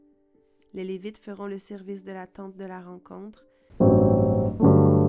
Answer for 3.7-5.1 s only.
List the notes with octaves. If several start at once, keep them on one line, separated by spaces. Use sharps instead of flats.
A1 G2 F#3 C4
G2 D3 F#3 A3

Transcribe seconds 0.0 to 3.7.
Les Lévites feront le service de la tente de la rencontre,